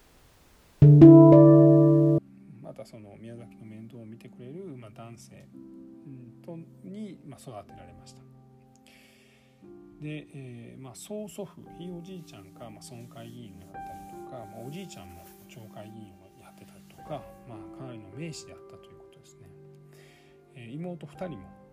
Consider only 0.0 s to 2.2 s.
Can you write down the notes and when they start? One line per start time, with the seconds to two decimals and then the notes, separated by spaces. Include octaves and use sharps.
0.82 D3
1.02 E4
1.32 D5